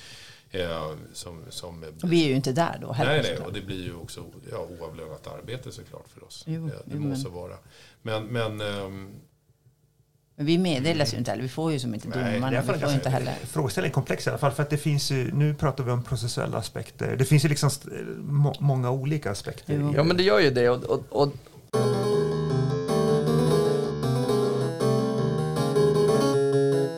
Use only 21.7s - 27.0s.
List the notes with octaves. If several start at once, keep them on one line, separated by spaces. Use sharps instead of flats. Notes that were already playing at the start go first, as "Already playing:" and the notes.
B2 G3 A3
G#3
E2 G3
G#3
D#2
D#2
C3
F2
D#2 G3 A3
D3
D#2 A#3
B3
E3 G#3 A#3
D3
D2
C3 A#3
B3
C2
G#3 A#3
G2
E3
C3 G3 A3
C2
D#2
D#3
C#3 G#3 A#3
D#2 G#3
E2 G#3
G3 A3
C#3
C#4 D#4
C#3
C#3
E3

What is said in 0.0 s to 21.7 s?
Eh, som, som, vi är ju inte där då heller. nej, nej, och det blir ju också ja, oavlönat arbete såklart för oss. Jo, Eh, det jo, måste men- vara. Men, men ehm, Men vi meddelas ju inte heller. Vi får ju som inte domarna. alla fall Vi får ganska- inte heller. Frågeställningen är komplex i alla fall. För att det finns ju, nu pratar vi om processuella aspekter. Det finns ju liksom må, många olika aspekter. Jo. Ja men det gör ju det och, och, och